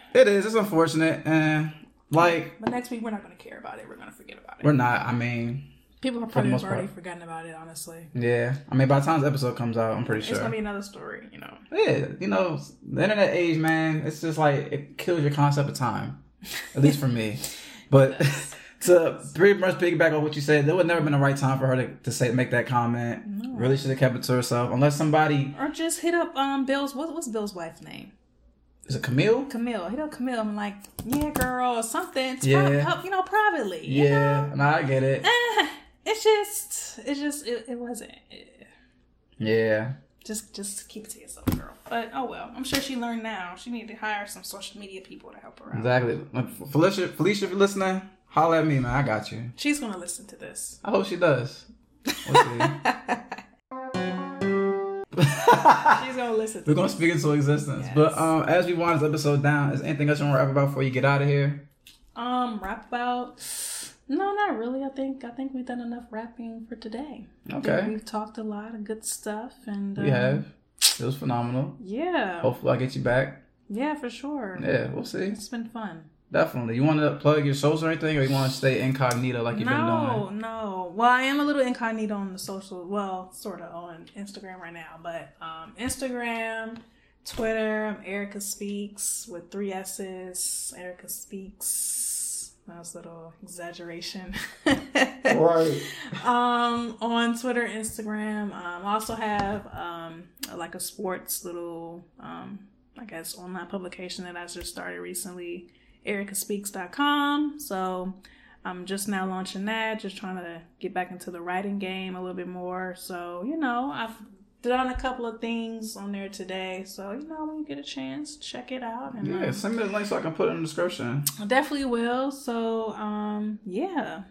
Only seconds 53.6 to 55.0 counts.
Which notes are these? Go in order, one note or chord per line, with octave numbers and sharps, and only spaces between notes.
C4
F#3 C4
C#4
G3 G4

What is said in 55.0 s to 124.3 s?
She's gonna listen. To We're gonna speak into existence. Yes. But um, as we wind this episode down, is anything else you want to rap about before you get out of here? Um, rap about. No, not really. I think I think we've done enough rapping for today. I Okay. we've talked a lot of good stuff, and We um, have. It was phenomenal. Yeah, Hopefully, I'll get you back. yeah, for sure. Yeah, we'll see. It's been fun. Definitely. You want to plug your shows or anything, or you want to stay incognito like you've been No, doing? no. No. Well, I am a little incognito on the social. Well, sort of on Instagram right now, but um, Instagram, Twitter. I'm Erica Speaks with three S's. Erica Speaks. That was a little exaggeration. Right. um, on Twitter, Instagram. Um, I also have um, like a sports little, um, I guess, online publication that I just started recently, ericaspeaks.com. So I'm just now launching that, just trying to get back into the writing game a little bit more. So, you know, I've done a couple of things on there today. So, you know, when you get a chance, check it out. And Yeah, um, send me the link so I can put it in the description. I definitely will. So, um, yeah,